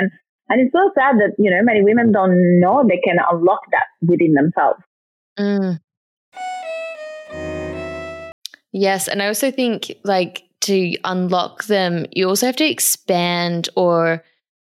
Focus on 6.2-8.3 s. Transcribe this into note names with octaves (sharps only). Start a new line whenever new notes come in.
F#5
E5
D#5
E2 D#3 F#3 C4 D#5
E5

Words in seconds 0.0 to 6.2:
And, and it's so sad that, you know, many women don't know they can unlock that within themselves. Mm.